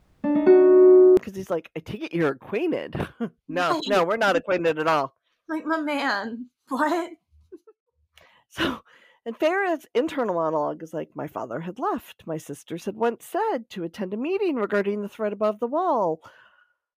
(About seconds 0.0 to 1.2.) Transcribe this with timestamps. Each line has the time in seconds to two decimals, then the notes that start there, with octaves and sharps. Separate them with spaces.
0.24 D4
0.35 D#4
0.46 F#4